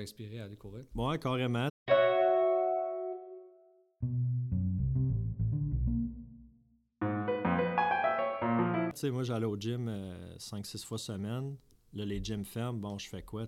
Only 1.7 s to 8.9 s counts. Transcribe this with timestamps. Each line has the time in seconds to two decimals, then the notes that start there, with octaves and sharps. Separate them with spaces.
1.88 F#4 C#5 E5
4.02 B2
4.52 F#2
4.79 C2
4.95 C3
5.10 A1
5.39 A1
5.52 D3
5.71 B1
5.87 A#3
7.01 G#2
7.28 B4
7.45 F2
7.58 B4
7.78 G#5
7.91 G5
8.04 E5
8.19 C#5
8.42 A#2
8.59 F3
8.74 E4